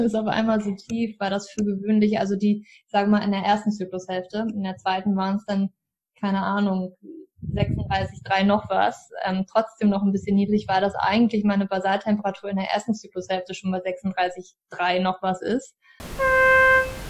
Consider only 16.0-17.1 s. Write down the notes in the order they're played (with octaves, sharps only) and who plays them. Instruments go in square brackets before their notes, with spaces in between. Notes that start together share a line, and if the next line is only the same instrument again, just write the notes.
[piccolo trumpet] C5